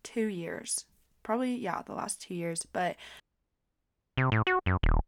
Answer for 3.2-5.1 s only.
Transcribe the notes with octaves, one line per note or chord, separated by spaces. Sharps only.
C3
A2
F#4
F#2
D#1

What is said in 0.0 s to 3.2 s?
two years. Probably, yeah, the last two years. But